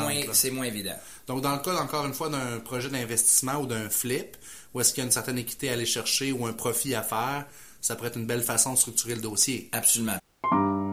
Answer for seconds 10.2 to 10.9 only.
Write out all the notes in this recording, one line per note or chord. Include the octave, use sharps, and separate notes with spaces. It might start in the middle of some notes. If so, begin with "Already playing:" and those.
C6
G2 A#5 D6